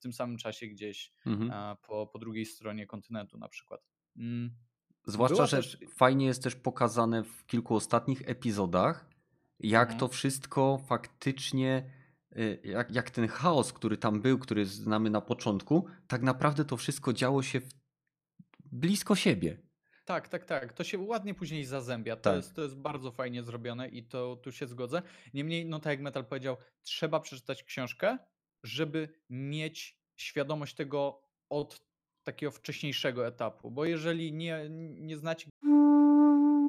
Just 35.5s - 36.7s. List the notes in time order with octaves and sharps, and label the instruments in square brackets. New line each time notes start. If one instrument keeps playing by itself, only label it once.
[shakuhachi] D4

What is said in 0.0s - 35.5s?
tym samym czasie gdzieś Mhm. po, po drugiej stronie kontynentu na przykład. Mm. Zwłaszcza, Była że też- fajnie jest też pokazane w kilku ostatnich epizodach, jak Mhm. to wszystko faktycznie, jak, jak ten chaos, który tam był, który znamy na początku, tak naprawdę to wszystko działo się blisko siebie. Tak, tak, tak. To się ładnie później zazębia. To, Tak. jest, to jest bardzo fajnie zrobione i to tu się zgodzę. Niemniej, no tak jak Metal powiedział, trzeba przeczytać książkę, żeby mieć świadomość tego od takiego wcześniejszego etapu, bo jeżeli nie, nie znacie